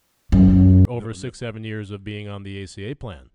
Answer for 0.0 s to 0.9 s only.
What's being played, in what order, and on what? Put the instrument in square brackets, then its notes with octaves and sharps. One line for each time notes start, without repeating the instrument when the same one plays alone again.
[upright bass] F#2